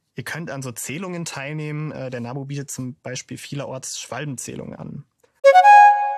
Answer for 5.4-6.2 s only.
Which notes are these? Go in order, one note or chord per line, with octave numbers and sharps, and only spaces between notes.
C#5
F#5
G#5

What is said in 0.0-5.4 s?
Ihr könnt an so Zählungen teilnehmen. Äh, der NABU bietet zum Beispiel vielerorts Schwalbenzählungen an.